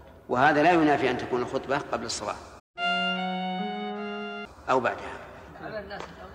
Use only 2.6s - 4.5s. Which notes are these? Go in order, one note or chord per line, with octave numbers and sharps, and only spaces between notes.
F#3 F5
F#5
G#3
F5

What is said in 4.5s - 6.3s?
أو بعدها.